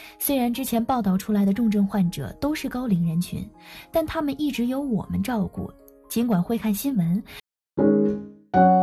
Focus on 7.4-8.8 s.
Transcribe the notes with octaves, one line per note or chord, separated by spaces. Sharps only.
D#3 G#3 C#4
F#3 C#4 F#5